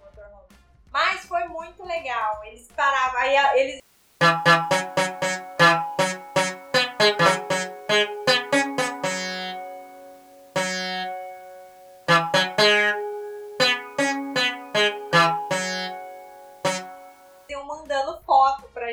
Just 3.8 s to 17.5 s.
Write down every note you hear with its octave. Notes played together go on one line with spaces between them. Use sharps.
E3
E3
F#3
F#3
F#3
E3
F#3
F#3
B3
G#3
E3
F#3
F#3
G#3
B3
C#4
B3
F#3
F#3
E3
F#3
G#3
B3
C#4
B3
G#3
E3
F#3
F#3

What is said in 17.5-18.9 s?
iam mandando foto pra